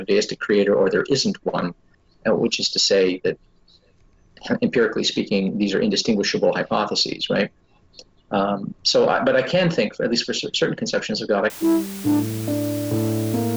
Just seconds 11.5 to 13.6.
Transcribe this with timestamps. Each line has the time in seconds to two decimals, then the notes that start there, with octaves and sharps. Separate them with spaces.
11.61 G3 E4
12.05 A2 D4
12.48 D4
12.91 A2
13.34 A#3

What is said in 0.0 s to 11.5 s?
deistic creator or there isn't one, uh, which is to say that empirically speaking, these are indistinguishable hypotheses, right? Um, so, I, but I can think, at least for certain conceptions of God, I